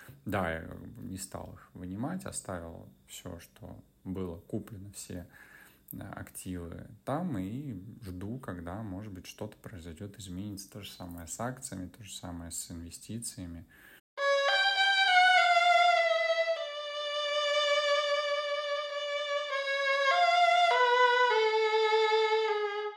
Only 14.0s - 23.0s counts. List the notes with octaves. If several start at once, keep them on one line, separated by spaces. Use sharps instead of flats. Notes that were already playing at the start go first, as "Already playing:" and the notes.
C#5
G5
G5
F#5
F5
E5
D5
D5
C#5
F5
B4
A4
G#4